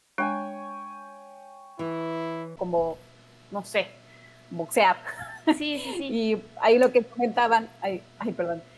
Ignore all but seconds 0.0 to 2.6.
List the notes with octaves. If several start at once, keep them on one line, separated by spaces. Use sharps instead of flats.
G#3 D4 C#5 G5 G#5
E3 E4